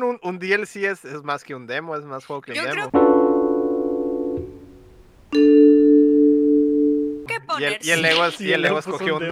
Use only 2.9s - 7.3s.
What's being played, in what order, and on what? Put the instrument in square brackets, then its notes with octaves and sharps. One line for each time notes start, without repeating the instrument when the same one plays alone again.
[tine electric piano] C#4 D4 F4 F#4 A4 B4
[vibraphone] D4 A4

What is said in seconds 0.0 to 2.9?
Un, un DLC es, es más que un demo, es más juego que un Yo creo demo.